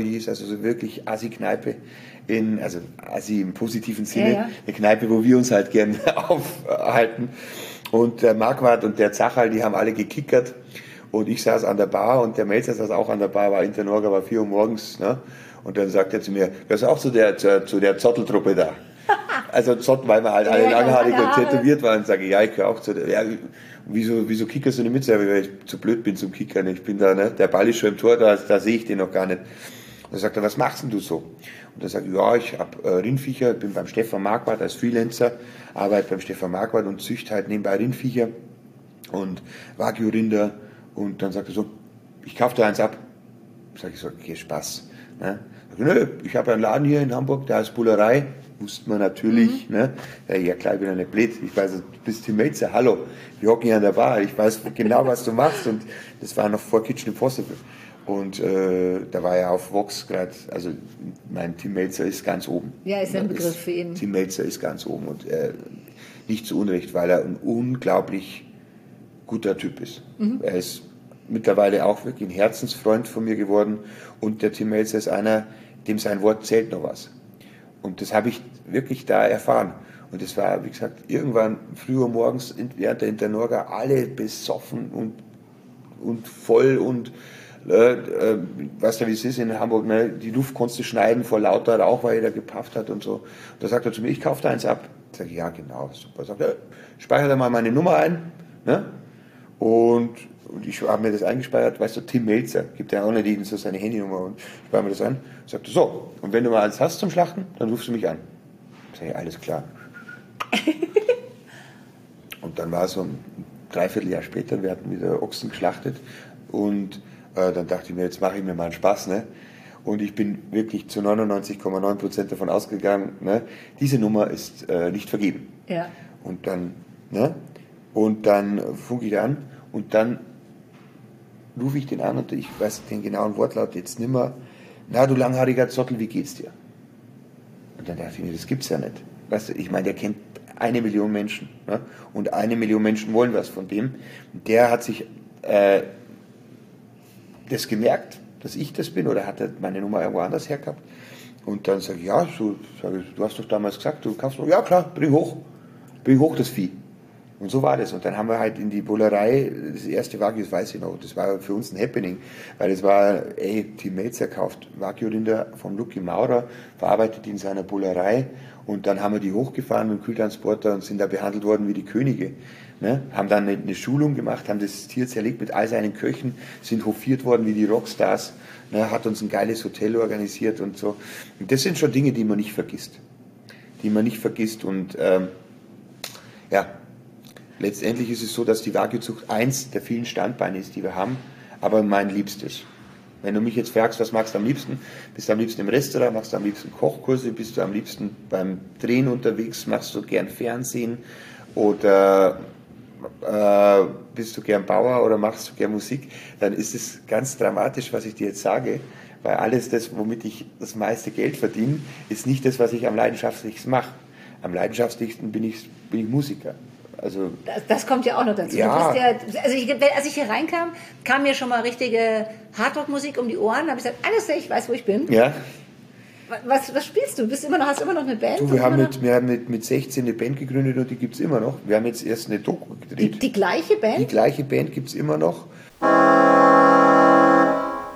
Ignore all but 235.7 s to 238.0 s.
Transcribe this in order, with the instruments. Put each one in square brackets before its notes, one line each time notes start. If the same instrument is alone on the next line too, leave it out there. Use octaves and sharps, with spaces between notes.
[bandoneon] E3 G#3 C4 C#4 E4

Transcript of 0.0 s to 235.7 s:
die hieß, also so wirklich Assi-Kneipe in, also Assi im positiven Sinne, ja, ja. eine Kneipe, wo wir uns halt gern aufhalten. Und der Marquardt und der Zachal, die haben alle gekickert. Und ich saß an der Bar und der Melzer saß auch an der Bar, war Internorga, war vier Uhr morgens. Ne? Und dann sagt er zu mir, du ist auch zu der, zu, zu der Zotteltruppe da. Also Zott, weil wir halt alle langhaarig und tätowiert waren, sage ich, ja, ich gehöre auch zu der. Ja, wieso, wieso kickerst du nicht mit? Weil ich zu blöd bin zum Kickern. Ich bin da, ne? der Ball ist schon im Tor, da, da sehe ich den noch gar nicht. Und dann sagt er, was machst denn du so? Und dann sagt er, ja, ich hab äh, Rindviecher, bin beim Stefan Marquardt als Freelancer, arbeite beim Stefan Marquardt und züchte halt nebenbei Rindviecher und Wagyu-Rinder. Und dann sagt er so, ich kaufe dir eins ab. Sag ich so, okay, Spaß. Ne? Nö, ich habe einen Laden hier in Hamburg, der heißt Bullerei. Wusste man natürlich, mhm. ne? Ja, ja, klar, ich bin ja nicht blöd. Ich weiß, du bist Tim Melzer, hallo. Wir hocken hier an der Bar. Ich weiß genau, was du machst. Und das war noch vor Kitchen Impossible. Und äh, da war ja auf Vox gerade, also mein Tim Melzer ist ganz oben. Ja, ist ein Begriff ist, für ihn. Tim Melzer ist ganz oben und äh, nicht zu Unrecht, weil er ein unglaublich guter Typ ist. Mhm. Er ist mittlerweile auch wirklich ein Herzensfreund von mir geworden und der Tim Melzer ist einer, dem sein Wort zählt noch was. Und das habe ich wirklich da erfahren. Und es war, wie gesagt, irgendwann früher morgens während der Internorga alle besoffen und, und voll und äh, äh, weißt du, wie es ist in Hamburg, ne? die Luft konntest du schneiden vor lauter Rauch, weil jeder gepafft hat und so. Und da sagt er zu mir, ich kaufe da eins ab. Ich sage, ja, genau, super. Sagt er, speicher da mal meine Nummer ein. Ne? Und und ich habe mir das eingespeichert, weißt du, Tim Melzer, gibt ja auch nicht so seine Handynummer und ich speichere mir das ein. Sagt so, und wenn du mal eins hast zum Schlachten, dann rufst du mich an. Ich sage, alles klar. und dann war es so ein Dreivierteljahr später, wir hatten wieder Ochsen geschlachtet und äh, dann dachte ich mir, jetzt mache ich mir mal einen Spaß, ne? Und ich bin wirklich zu 99,9 Prozent davon ausgegangen, ne? diese Nummer ist äh, nicht vergeben. Ja. Und dann, ne? Und dann funke ich an und dann rufe ich den an und ich weiß den genauen Wortlaut jetzt nimmer. Na, du langhaariger Zottel, wie geht's dir? Und dann dachte ich mir, das gibt's ja nicht. Weißt du, ich meine, der kennt eine Million Menschen. Ne? Und eine Million Menschen wollen was von dem. Und der hat sich äh, das gemerkt, dass ich das bin, oder hat er meine Nummer irgendwo anders hergehabt. Und dann sage ich, ja, so, sag ich, du hast doch damals gesagt, du noch, ja klar, bring hoch, bring hoch das Vieh. Und so war das. Und dann haben wir halt in die Bullerei, das erste Wagyu, das weiß ich noch, das war für uns ein Happening, weil es war, ey, Tim Melzer kauft Wagyu-Rinder von Lucky Maurer, verarbeitet in seiner Bullerei und dann haben wir die hochgefahren mit dem Kühltransporter und sind da behandelt worden wie die Könige. Ne? Haben dann eine, eine, Schulung gemacht, haben das Tier zerlegt mit all seinen Köchen, sind hofiert worden wie die Rockstars, ne? hat uns ein geiles Hotel organisiert und so. Und das sind schon Dinge, die man nicht vergisst. Die man nicht vergisst und ähm, ja, letztendlich ist es so, dass die Wagyu-Zucht eins der vielen Standbeine ist, die wir haben, aber mein liebstes. Wenn du mich jetzt fragst, was magst du am liebsten? Bist du am liebsten im Restaurant, machst du am liebsten Kochkurse, bist du am liebsten beim Drehen unterwegs, machst du gern Fernsehen oder äh, bist du gern Bauer oder machst du gern Musik, dann ist es ganz dramatisch, was ich dir jetzt sage, weil alles das, womit ich das meiste Geld verdiene, ist nicht das, was ich am leidenschaftlichsten mache. Am leidenschaftlichsten bin ich, bin ich Musiker. Also, das, das, kommt ja auch noch dazu. Ja. Ja, also ich, als ich hier reinkam, kam mir schon mal richtige Hardrock-Musik um die Ohren. Da habe ich gesagt, alles, ich weiß, wo ich bin. Ja. Was, was spielst du? Bist immer noch, hast immer noch eine Band? Du, wir, haben mit, wir haben mit, mit 16 eine Band gegründet und die gibt es immer noch. Wir haben jetzt erst eine Doku gedreht. Die, die, gleiche Band? Die gleiche Band gibt es immer noch.